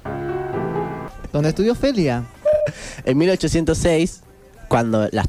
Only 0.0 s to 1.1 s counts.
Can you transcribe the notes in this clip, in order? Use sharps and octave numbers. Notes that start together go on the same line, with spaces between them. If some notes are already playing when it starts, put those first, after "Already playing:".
C#2 F4
F#4
C3 E3 A3 G4
G#4